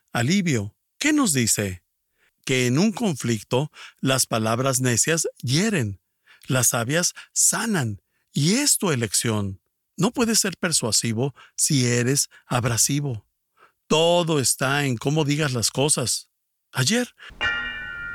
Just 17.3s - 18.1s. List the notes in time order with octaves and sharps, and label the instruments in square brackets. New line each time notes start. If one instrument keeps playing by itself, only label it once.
[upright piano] F6 F#6 A6 A#6 D7 F7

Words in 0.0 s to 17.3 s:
alivio. ¿Qué nos dice? Que en un conflicto las palabras necias hieren, las sabias sanan, y es tu elección. No puedes ser persuasivo si eres abrasivo. Todo está en cómo digas las cosas. Ayer,